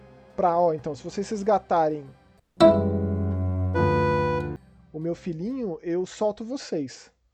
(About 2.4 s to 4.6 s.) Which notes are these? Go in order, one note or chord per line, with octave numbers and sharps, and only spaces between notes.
F#2 E3 G3 G#3 E4
D2 F3 B4